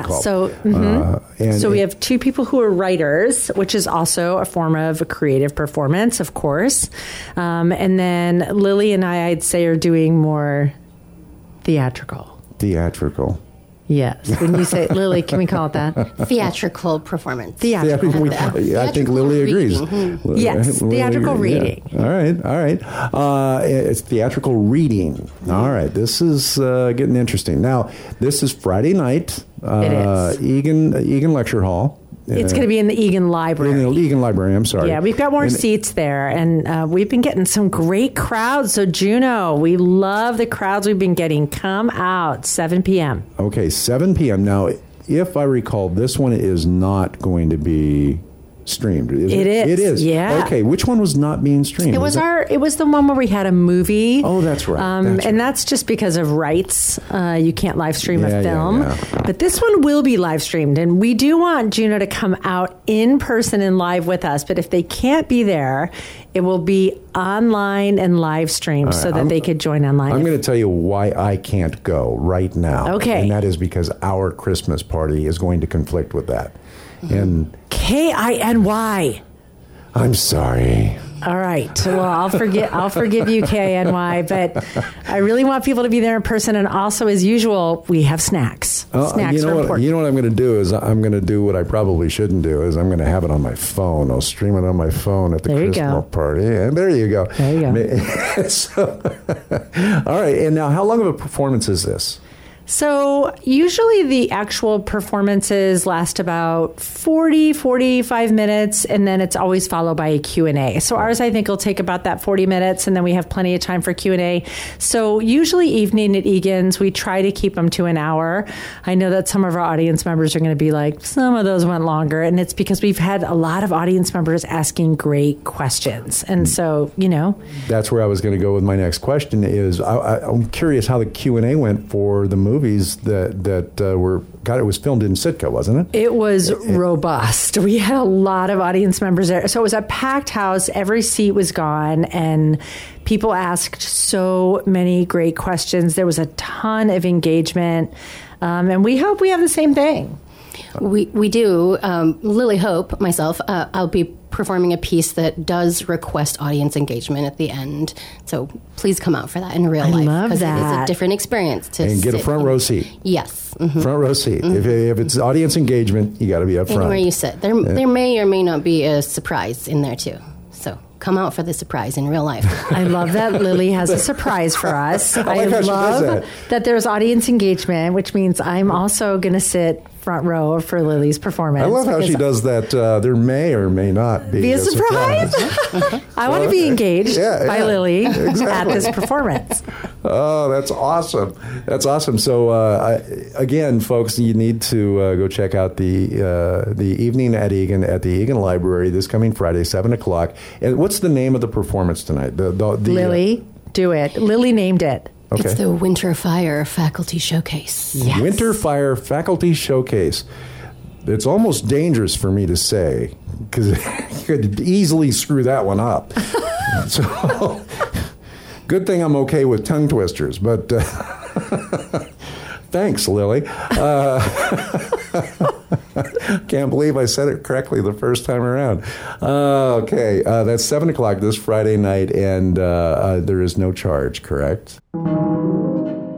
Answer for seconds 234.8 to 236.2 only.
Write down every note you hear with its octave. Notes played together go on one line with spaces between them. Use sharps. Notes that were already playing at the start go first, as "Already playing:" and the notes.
E3
D#3
E3
D#3
E3
F#3
A3
C4
D#4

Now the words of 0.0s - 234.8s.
recall. So. Uh, and, so we have two people who are writers, which is also a form of a creative performance, of course. Um, and then Lily and I, I'd say, are doing more theatrical. theatrical. Yes. When you say Lily, can we call it that? Theatrical performance. Theatrical. Yeah, we- Yeah. I think Theatrical Lily agrees. reading. Lily- Yes, Lily theatrical agrees, yeah. reading. All right, all right. Uh, it's theatrical reading. All right, this is uh, getting interesting. Now, this is Friday night. Uh, It is. Egan Egan Lecture Hall. It's going to be in the Egan Library. in the Egan Library. I'm sorry. Yeah, we've got more And- seats there, and uh, we've been getting some great crowds. So, Juneau, we love the crowds we've been getting. Come out, 7 p.m. Okay, 7 p.m. Now, if I recall, this one is not going to be streamed. Is It is, It is. yeah. Okay, which one was not being streamed? It was it- our. It was the one where we had a movie. Oh, that's right. Um, That's and right. that's just because of rights. Uh, you can't live stream Yeah, a film, yeah. but this one will be live streamed, and we do want Juneau to come out in person and live with us. But if they can't be there, it will be online and live streamed so that I'm- they could join online. I'm going to tell you why I can't go right now. Okay. And that is because our Christmas party is going to conflict with that. And K I N Y. I'm sorry. All right. Well, I'll forget. I'll forgive you, K N Y. But I really want people to be there in person, and also, as usual, we have snacks. Uh, snacks you are know what? important. You know what I'm going to do is I'm going to do what I probably shouldn't do is I'm going to have it on my phone. I'll stream it on my phone at the There Christmas party, and there you go. There you go. so, all right. And now, how long of a performance is this? So usually the actual performances last about 40, 45 minutes, and then it's always followed by a Q&A. So ours, I think, will take about that 40 minutes, and then we have plenty of time for Q&A. So usually evening at Egan's, we try to keep them to an hour. I know that some of our audience members are going to be like, some of those went longer, and it's because we've had a lot of audience members asking great questions. And so, you know, That's where I was going to go with my next question. Is I, I, I'm curious how the Q and A went for the movies that that uh, were. God, it was filmed in Sitka, wasn't it? It was robust. We had a lot of audience members there. So it was a packed house. Every seat was gone, and people asked so many great questions. There was a ton of engagement. Um, and we hope we have the same thing. We we do. Um, Lily Hope, myself, uh, I'll be performing a piece that does request audience engagement at the end. So please come out for that in real I life love it is a different experience to And get a front in- row seat. Yes. mhm. Front row seat. If, if it's audience engagement, you got to be up front. Anywhere you sit, there there may or may not be a surprise in there too. So come out for the surprise in real life. I love that Lily has a surprise for us. I, like how she does love that. that. there's audience engagement, which means I'm also going to sit front row for Lily's performance. I love how she does that. Uh, there may or may not be, Be a surprise. I want to be engaged Yeah, by yeah. Lily at this performance. Oh, that's awesome! That's awesome. So, uh, I, again, folks, you need to uh, go check out the uh, the evening at Egan at the Egan Library this coming Friday, seven o'clock. And what's the name of the performance tonight? The, the, the, uh, Lily, do it. Lily named it. Okay. It's the Winter Fire Faculty Showcase. Winter Fire Faculty Showcase. It's almost dangerous for me to say because you could easily screw that one up. so, good thing I'm okay with tongue twisters, but uh, thanks, Lily. Uh, can't believe I said it correctly the first time around. Uh, okay, uh, that's 7 o'clock this Friday night, and uh, uh, there is no charge, correct?